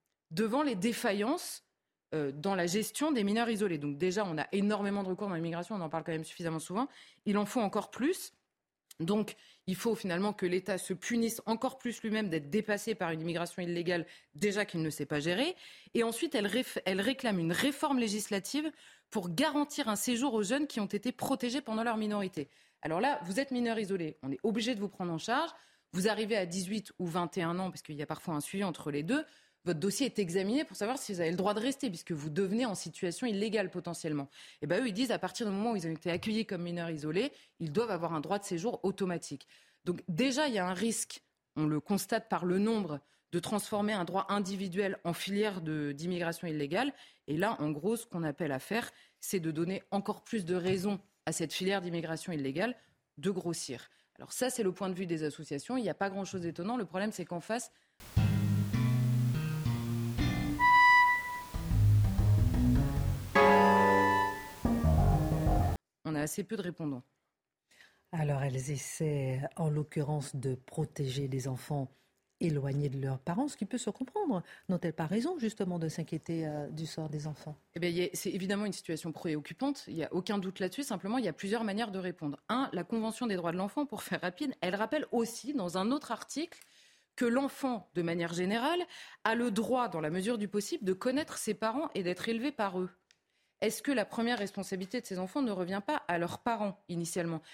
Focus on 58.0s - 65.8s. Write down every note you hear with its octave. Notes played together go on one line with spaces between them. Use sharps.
G#2 D#3 G3 G#3
B2 A3
D#3
A#2
D#1 B1 C4 D4
B5
E3
G#1
G3
G#2
E1
B1
C#3
F#1
G2 G#4 C#5 F5 G#5 A5 B5 B6
A#3
D#2
F#1
D#3
D#3
F1
F2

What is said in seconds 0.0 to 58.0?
devant les défaillances dans la gestion des mineurs isolés. Donc déjà, on a énormément de recours dans l'immigration, on en parle quand même suffisamment souvent. Il en faut encore plus. Donc, il faut finalement que l'État se punisse encore plus lui-même d'être dépassé par une immigration illégale déjà qu'il ne sait pas gérer. Et ensuite, elle, elle, réclame une réforme législative pour garantir un séjour aux jeunes qui ont été protégés pendant leur minorité. Alors là, vous êtes mineur isolé, on est obligé de vous prendre en charge. Vous arrivez à 18 ou 21 ans, parce qu'il y a parfois un suivi entre les deux votre dossier est examiné pour savoir si vous avez le droit de rester, puisque vous devenez en situation illégale potentiellement. Et bien eux, ils disent à partir du moment où ils ont été accueillis comme mineurs isolés, ils doivent avoir un droit de séjour automatique. Donc déjà, il y a un risque, on le constate par le nombre, de transformer un droit individuel en filière d'immigration illégale. Et là, en gros, ce qu'on appelle à faire, c'est de donner encore plus de raisons à cette filière d'immigration illégale de grossir. Alors ça, c'est le point de vue des associations. Il n'y a pas grand-chose d'étonnant. Le problème, c'est qu'en face,